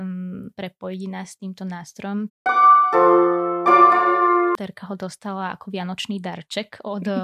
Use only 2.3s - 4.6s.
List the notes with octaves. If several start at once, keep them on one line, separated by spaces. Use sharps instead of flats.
F#5 D6
F3 A4
F#3 F4 D5 D6
F4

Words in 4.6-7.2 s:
Terka ho dostala ako vianočný darček od,